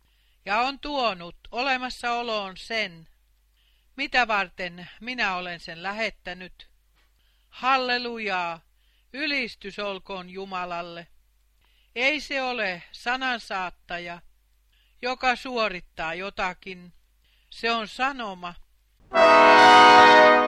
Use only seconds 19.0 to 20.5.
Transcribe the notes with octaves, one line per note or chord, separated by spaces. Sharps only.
G#3 B3 D#4 F#4 E5
F#5
D#5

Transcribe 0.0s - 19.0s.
ja on tuonut olemassaoloon sen, mitä varten minä olen sen lähettänyt. Hallelujaa, ylistys olkoon Jumalalle. Ei se ole sanansaattaja, joka suorittaa jotakin. Se on sanoma,